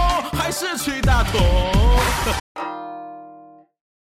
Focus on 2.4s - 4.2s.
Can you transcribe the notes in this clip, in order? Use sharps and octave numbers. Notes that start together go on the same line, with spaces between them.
D#3 G3 F4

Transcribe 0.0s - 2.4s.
还是崔大同？